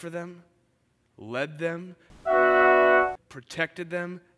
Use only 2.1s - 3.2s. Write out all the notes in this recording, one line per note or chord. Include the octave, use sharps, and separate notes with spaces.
B3 D4 F#4 E5 F#5
E5 F#5